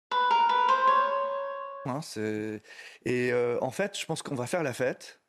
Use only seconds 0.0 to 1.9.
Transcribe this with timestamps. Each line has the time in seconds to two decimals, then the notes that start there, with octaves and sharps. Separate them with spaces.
0.11 B4
0.31 A#4
0.49 B4
0.69 C5
0.87 C#5